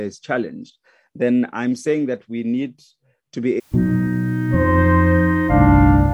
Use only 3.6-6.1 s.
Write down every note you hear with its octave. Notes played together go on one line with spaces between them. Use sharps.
B2 F#3 D#4
F2 C5
G1 C2 A2 D4 F5